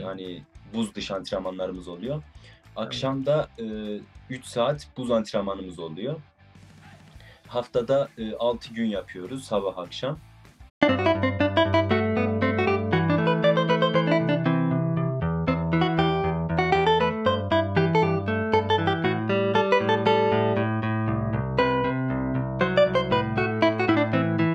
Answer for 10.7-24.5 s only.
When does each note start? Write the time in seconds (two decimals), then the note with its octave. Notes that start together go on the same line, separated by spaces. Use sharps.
10.83 D4
10.89 G2 C4
10.99 F#4
11.06 E4
11.15 G2
11.23 C4
11.40 G2 D4
11.57 E4
11.65 G2
11.74 E4
11.91 A3 F#4
12.16 G2 B3
12.42 A3 C4
12.59 F#4
12.67 G2 G4
12.93 E3 F#4
13.10 D4
13.18 A3
13.27 B4
13.44 E3 D5
13.57 C5
13.69 A3 B4
13.82 C5
13.94 E3 C5
14.07 D4
14.12 E4
14.20 C3
14.29 D4
14.46 E3 C4
14.71 C3
14.97 C3
15.22 E2
15.47 E2 C4
15.73 E3
15.81 F#4
15.98 E2 G4
16.24 E2
16.50 E2
16.59 F#4
16.72 E2 G4
16.87 A4
17.00 A3 B4
17.26 G2 C5
17.51 G2 E4
17.76 E3 G4
17.95 A4
18.02 G2 G4
18.28 A3
18.53 G2 A4
18.70 A4
18.78 E3
18.87 G4
19.04 A2 F#4
19.29 G3
19.55 G3 A4
19.72 B4
19.80 A2
19.89 A4
20.06 G3 A4
20.32 A2
20.57 A2
20.83 A2
21.08 C2
21.33 C2
21.59 C3 B4
21.84 C3
22.10 C2
22.35 C2
22.61 F#3 C5
22.77 D5
22.86 C2
22.95 C5
23.11 A2 B4
23.37 A3 F#4
23.62 A2 E4
23.80 F#4
23.88 A2 E4
23.97 D4
24.13 E3 C4
24.39 E3